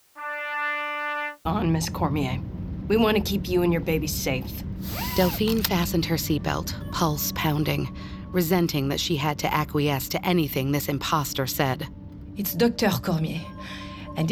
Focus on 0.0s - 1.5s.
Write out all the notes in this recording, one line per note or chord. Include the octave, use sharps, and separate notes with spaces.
D4